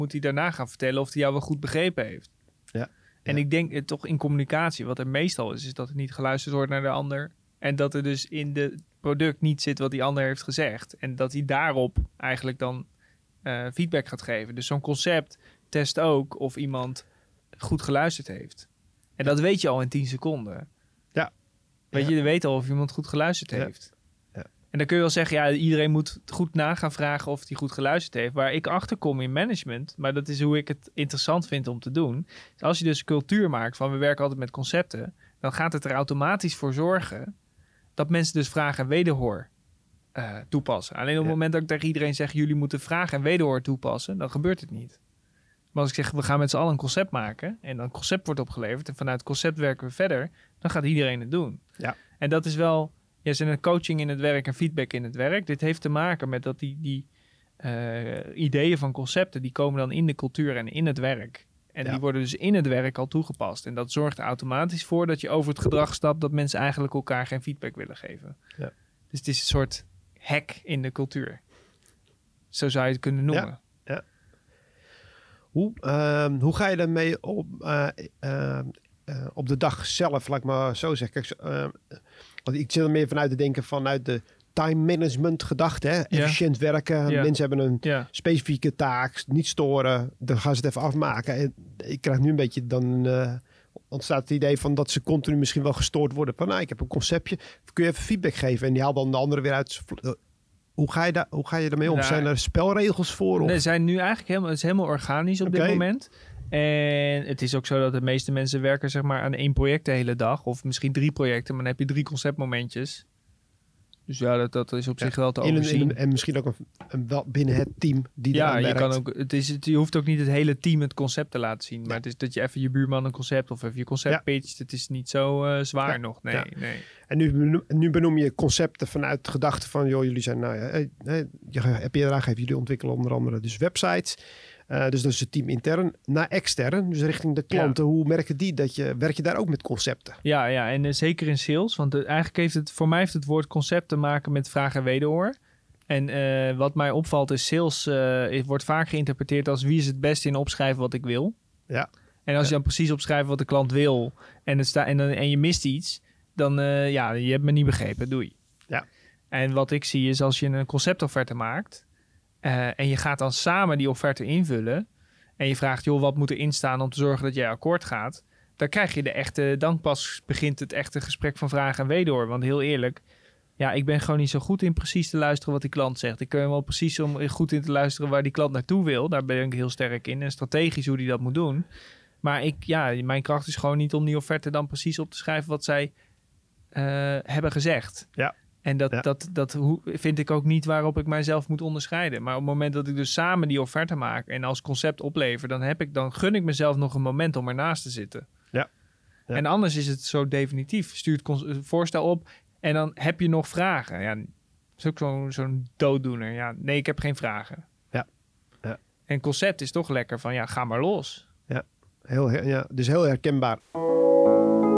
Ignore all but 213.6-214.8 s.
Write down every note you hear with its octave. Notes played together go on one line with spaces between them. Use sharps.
E3
C#4
A2
G#4